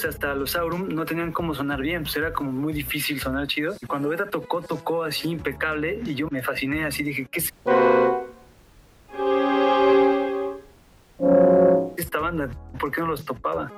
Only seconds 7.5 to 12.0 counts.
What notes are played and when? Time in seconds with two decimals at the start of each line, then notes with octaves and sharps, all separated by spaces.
7.66 C3 A#3 F#4 B4 C5
9.14 C#4 G4 G#4 C5
11.21 G#2 B2 F3 F#3 C#4 C5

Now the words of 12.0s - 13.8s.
esta banda? ¿Por qué no los topaba?